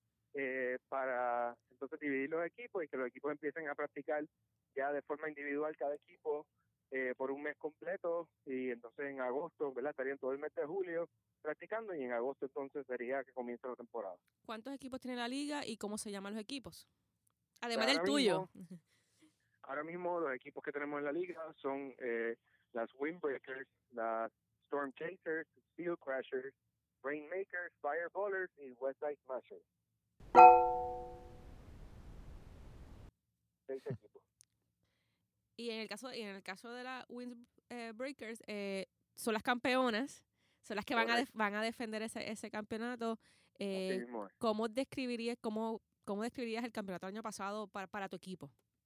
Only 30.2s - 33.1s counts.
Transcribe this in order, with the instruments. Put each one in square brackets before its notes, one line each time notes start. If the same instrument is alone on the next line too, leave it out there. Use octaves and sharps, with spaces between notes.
[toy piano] F4 B4 F#5 A5